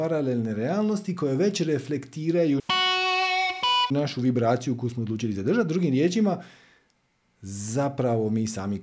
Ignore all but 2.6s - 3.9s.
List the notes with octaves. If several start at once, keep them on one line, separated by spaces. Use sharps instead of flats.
F#4
B4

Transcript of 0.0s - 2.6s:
paralelne realnosti koje već reflektiraju